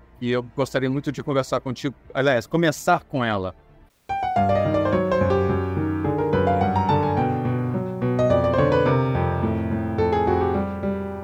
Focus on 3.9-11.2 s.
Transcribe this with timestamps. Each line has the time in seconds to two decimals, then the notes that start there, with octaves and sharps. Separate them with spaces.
4.09 G5
4.23 F#5
4.36 G2 F5
4.49 D5
4.55 D#5
4.65 D#3
4.74 D5
4.85 C5
4.93 F#3 C#5
5.12 C5
5.21 F#2
5.30 G4
5.49 F#2
5.76 D#3
6.04 D3 G#4
6.18 A#4
6.33 F#2 B4
6.47 F5
6.61 G2 F#5
6.76 A#5
6.89 D3 A5
7.03 G#5
7.17 B2 G5
7.45 B2
7.74 F#3
8.02 B2
8.19 D#5
8.30 F2 D5
8.44 D5
8.54 C5
8.58 D3 C#5
8.72 B4
8.86 C3 A#4
9.15 F2
9.43 A2
9.71 A2
9.98 F2 A4
10.12 G#4
10.27 F2 F#4
10.41 G4
10.54 G3
10.83 G3